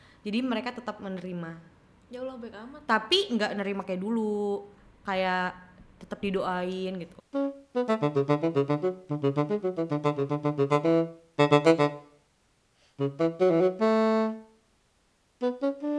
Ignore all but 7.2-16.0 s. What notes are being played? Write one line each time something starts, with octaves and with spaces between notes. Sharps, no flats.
C#4
B3
A3
D3
C#3
D3
E3
C#3
D3
F#3
D3
C#3
D3
G#3
F#3
E3
D3
D3
C#3
D3
D3
C#3
D3
E3
D3
D3
E3
D3
C#3
E3
F#3
E3
F#3
A3
B3
C#4
D4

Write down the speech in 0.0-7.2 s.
Jadi mereka tetap menerima. Ya Allah baik amat. tapi nggak nerima kayak dulu. Kayak tetap didoain gitu.